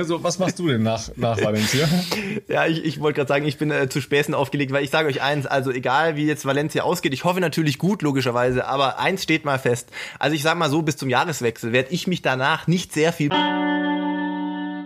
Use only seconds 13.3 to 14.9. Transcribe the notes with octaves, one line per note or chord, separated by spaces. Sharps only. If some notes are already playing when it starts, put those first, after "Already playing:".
F#3 D4